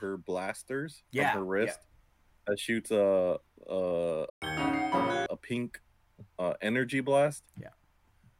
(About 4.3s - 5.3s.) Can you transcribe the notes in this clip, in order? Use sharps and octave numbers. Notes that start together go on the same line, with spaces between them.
D#2 G6 G#6 C#7 G7
C#3 D#4 F5 F#5 F#6 F7
C7
A#1 C#3 F3 C#4 F5 B5 C#7
F4 G4 F#6 G#6